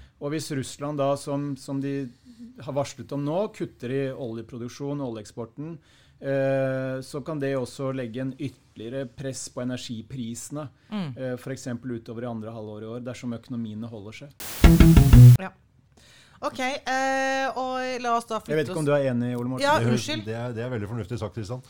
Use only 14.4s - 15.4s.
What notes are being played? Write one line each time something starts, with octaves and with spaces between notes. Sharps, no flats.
E3
E3
C#3
B2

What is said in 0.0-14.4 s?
Og hvis Russland da, som, som de har varslet om nå, kutter i oljeproduksjon oljeeksporten, eh, så kan det også legge en ytterligere press på energiprisene. Mm. Eh, F.eks. utover i andre halvår i år, dersom økonomiene holder seg.